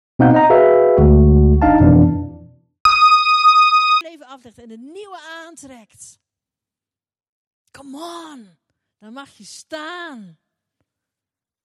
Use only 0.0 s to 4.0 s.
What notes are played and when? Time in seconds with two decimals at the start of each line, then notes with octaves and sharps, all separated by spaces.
0.19 B2 C4 D#4 F5 F#5 G6
0.34 D#5 A#5
0.50 F#4 G#4 B4 E5 F5
0.97 D2 G#3 F#4
1.62 G1 D4 D#4 F5 A5
1.80 F2 B2 E3 D4
2.85 D#6